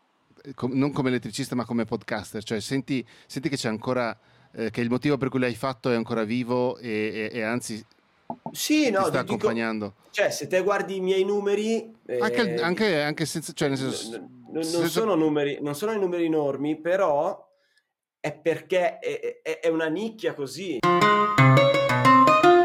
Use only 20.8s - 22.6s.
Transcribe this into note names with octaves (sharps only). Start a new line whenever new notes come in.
F3
G#3
C3
C#5
C#5
B2
C4
D#5
F4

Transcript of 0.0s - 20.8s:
com- non come elettricista ma come podcaster, cioè senti, senti che c'è ancora, eh, che il motivo per cui l'hai fatto è ancora vivo e, e, e anzi sì, no, ti sta dico, accompagnando. Cioè, se te guardi i miei numeri... Anche, eh, anche, anche senza... Cioè, nel senso, n- n- non, senso... Sono numeri, non sono i numeri enormi, però è perché è, è, è una nicchia così.